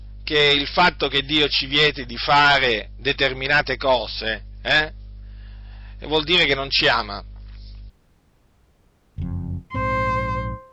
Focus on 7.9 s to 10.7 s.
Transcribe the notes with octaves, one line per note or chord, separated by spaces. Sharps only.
F#1 F2
A#1 G#2 C4 C5